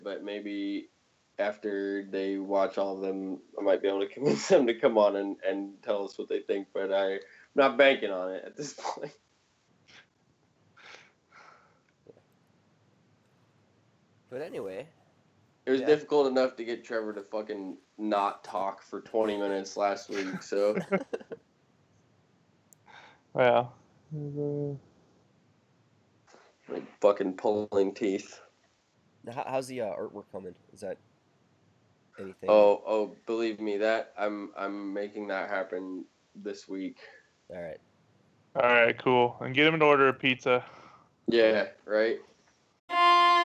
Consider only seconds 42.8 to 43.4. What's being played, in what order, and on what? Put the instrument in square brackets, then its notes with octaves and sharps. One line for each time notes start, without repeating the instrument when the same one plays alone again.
[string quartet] F4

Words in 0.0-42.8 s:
But maybe after they watch all of them, I might be able to convince them to come on and, and tell us what they think. But I, I'm not banking on it at this point. But anyway, It was Yeah. difficult enough to get Trevor to fucking not talk for 20 minutes last week. So Well. uh, like fucking pulling teeth. how's the uh, artwork coming? Is that anything? Oh, oh, believe me, that I'm I'm making that happen this week. all right. All right, cool. And get him to order a pizza. Yeah, right.